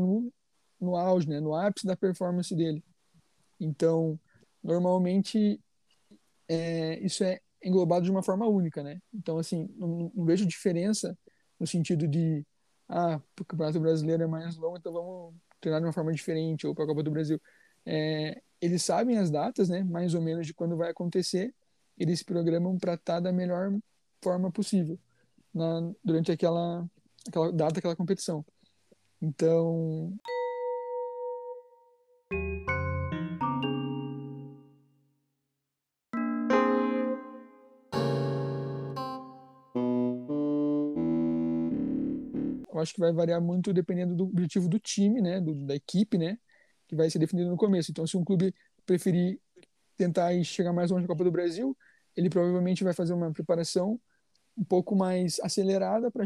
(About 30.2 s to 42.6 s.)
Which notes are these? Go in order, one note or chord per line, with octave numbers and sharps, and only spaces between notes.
B4 A#5
D#2 F#3 G4 D#7
F2 C#3 C5 C6 F#6 C#7
E3 F3 D#4
C#3 B3 C4 A#5 D6
D4 G#4 F7
A#3 D4
C4 G#4 C5
G2 C#3 E3 A3 A#3 D4
C4
B2
D3
E2
D1
D1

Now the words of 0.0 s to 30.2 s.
no, no auge, né, no ápice da performance dele. Então, normalmente, é, isso é englobado de uma forma única, né? Então, assim, não, não vejo diferença no sentido de, ah, o Campeonato Brasileiro é mais longo, então vamos treinar de uma forma diferente, ou para a Copa do Brasil. É, eles sabem as datas, né, mais ou menos de quando vai acontecer, eles se programam para estar tá da melhor forma possível na, durante aquela, aquela data, aquela competição. Então,